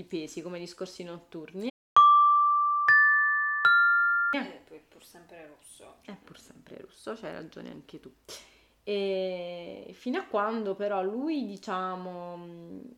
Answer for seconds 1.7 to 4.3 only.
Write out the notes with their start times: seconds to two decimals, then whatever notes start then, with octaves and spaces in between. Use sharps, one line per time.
1.96 D6
2.89 A6
3.65 F6